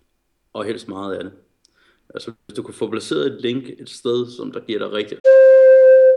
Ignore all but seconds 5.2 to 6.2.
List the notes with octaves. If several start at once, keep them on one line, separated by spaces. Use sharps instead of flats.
C5